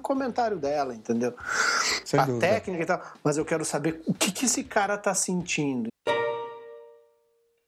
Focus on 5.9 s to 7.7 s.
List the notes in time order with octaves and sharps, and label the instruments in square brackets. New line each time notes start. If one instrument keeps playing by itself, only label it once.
[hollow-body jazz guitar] A#4 D5 A#5